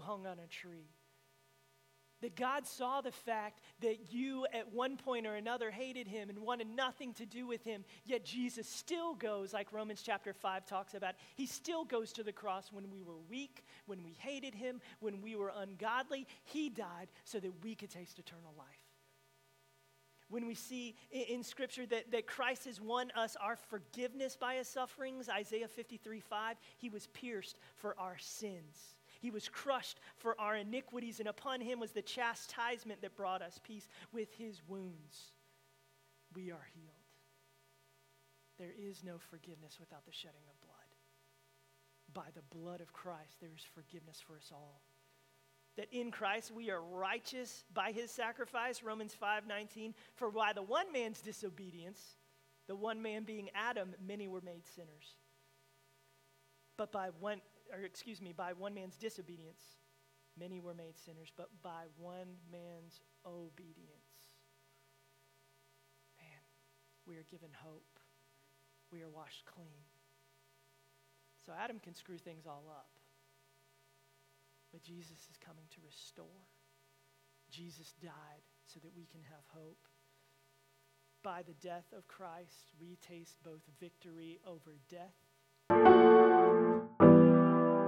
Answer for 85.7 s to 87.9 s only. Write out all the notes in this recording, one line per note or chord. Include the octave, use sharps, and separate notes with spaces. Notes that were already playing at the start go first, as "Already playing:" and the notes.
Already playing: A#2 F3 A3
F#4 F#5
E3 G3 B3